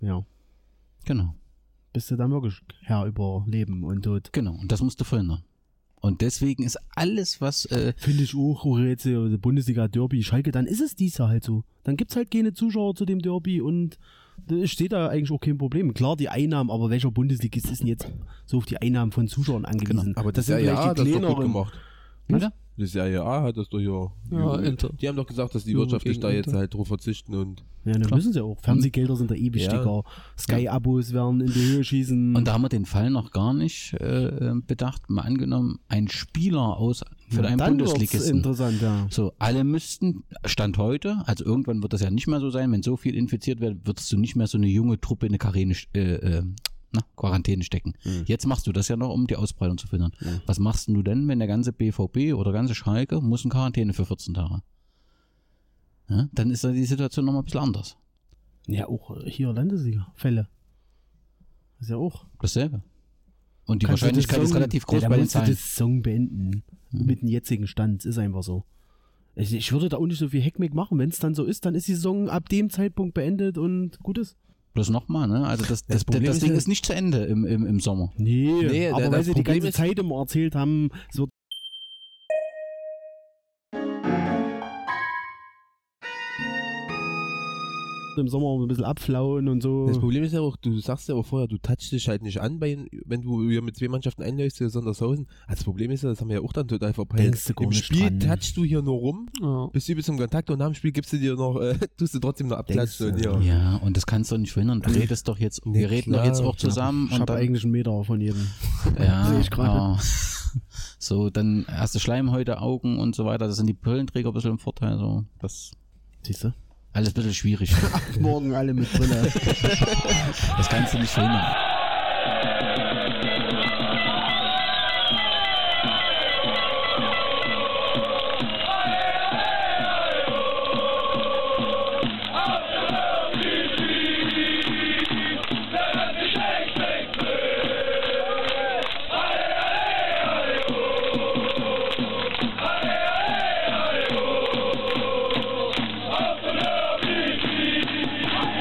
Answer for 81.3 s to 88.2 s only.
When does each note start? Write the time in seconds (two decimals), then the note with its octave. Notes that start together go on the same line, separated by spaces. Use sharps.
81.51 G7
82.30 D#5
83.73 G#3 C#4 D#4
84.04 F#2 D3 F3 F#3 A#3
84.26 A3 A#3 C#4
84.62 G5
84.87 B5 C6 G#6 A#6 C#7
86.03 B4 A#5
86.38 D3 A#3 C4 A#5
86.89 E3 G#4 D#6